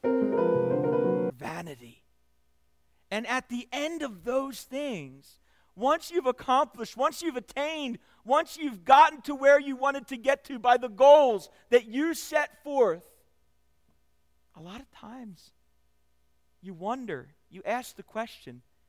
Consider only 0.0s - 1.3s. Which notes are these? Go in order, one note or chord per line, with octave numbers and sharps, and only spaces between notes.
C4 A#4
G#3
A#4
F3 B4
C3
D3 C5
A#4
A#3 B4
F#3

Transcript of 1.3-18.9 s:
vanity. And at the end of those things, once you've accomplished, once you've attained, once you've gotten to where you wanted to get to by the goals that you set forth, a lot of times you wonder, you ask the question